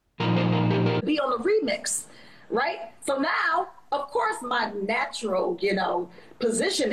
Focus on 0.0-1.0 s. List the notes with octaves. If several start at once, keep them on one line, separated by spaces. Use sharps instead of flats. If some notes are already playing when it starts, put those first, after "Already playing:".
A#2 F3 A#3 D#4 A#4
C5
A#4
G4
A#4